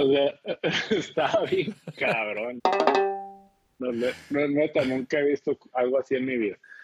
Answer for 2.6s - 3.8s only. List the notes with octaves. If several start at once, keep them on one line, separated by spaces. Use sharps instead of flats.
F#3
G3
D#3
C#3
G3